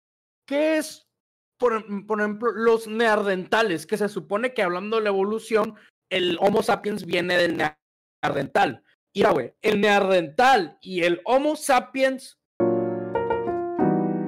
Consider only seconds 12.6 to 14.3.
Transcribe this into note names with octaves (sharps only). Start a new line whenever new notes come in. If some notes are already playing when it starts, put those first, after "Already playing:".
Already playing: A#2 F#3 A#3 D4 F4 C#5
A#4
A#4
F4
E3 G3 B3 D#4 F#4